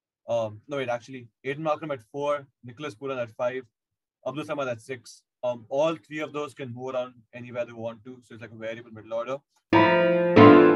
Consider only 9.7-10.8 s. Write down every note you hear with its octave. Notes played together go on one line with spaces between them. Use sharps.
F3 E4 A#5 B5
E3 B3 D4 F4 A4